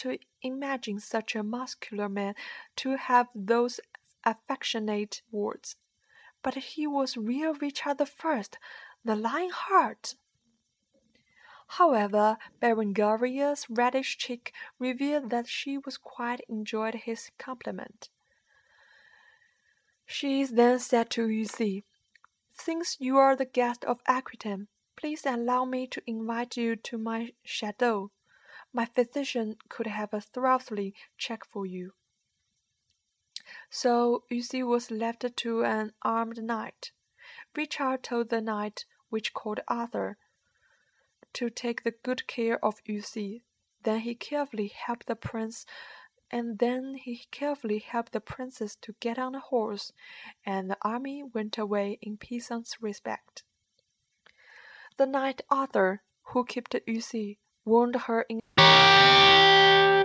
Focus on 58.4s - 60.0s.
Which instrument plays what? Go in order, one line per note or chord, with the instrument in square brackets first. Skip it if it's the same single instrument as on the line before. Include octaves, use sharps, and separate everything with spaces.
[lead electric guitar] G4 C#5